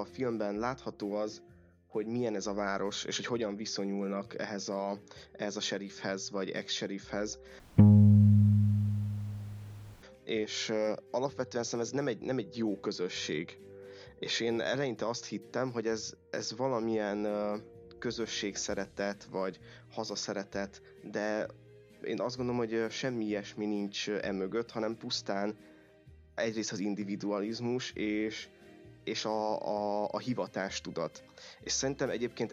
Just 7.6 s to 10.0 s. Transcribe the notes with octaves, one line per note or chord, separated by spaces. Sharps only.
G#2 G#3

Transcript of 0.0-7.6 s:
a filmben látható az, hogy milyen ez a város, és hogy hogyan viszonyulnak ehhez a, ehhez a sheriffhez, vagy ex-sheriffhez,